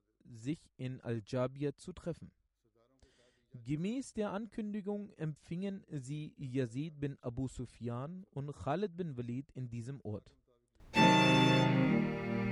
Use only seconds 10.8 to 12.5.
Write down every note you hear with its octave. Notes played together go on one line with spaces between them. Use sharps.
C3 D#3 F#3 A5
A#2 G3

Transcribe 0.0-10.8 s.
sich in Al-Jabir zu treffen. Gemäß der Ankündigung empfingen sie Yazid bin Abu Sufyan und Khalid bin Walid in diesem Ort.